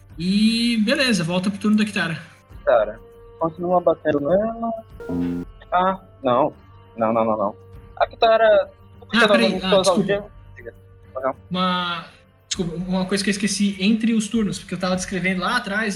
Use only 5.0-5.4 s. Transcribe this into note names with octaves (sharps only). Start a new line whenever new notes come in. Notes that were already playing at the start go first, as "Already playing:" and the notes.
Already playing: A#4
F2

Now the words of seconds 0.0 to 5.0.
E beleza, volta pro turno da Kitara. Cara, continua batendo nela.